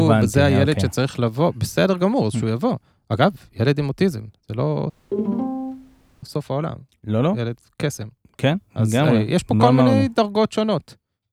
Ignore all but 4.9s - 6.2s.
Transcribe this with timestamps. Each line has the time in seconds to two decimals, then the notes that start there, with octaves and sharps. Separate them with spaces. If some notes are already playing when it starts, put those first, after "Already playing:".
5.12 G#3
5.18 A3
5.25 G3
5.32 A#3
5.39 C4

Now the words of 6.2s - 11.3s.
סוף העולם, לא, לא, ילד קסם. כן, אז לגמרי. אה, יש פה לא כל. מיני דרגות שונות.